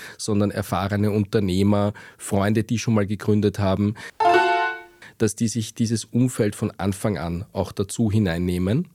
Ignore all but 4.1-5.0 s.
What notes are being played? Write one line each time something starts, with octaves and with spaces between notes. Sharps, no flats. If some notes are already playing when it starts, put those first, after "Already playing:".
F4 F#4 A4 A5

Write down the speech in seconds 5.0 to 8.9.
dass die sich dieses Umfeld von Anfang an auch dazu hineinnehmen.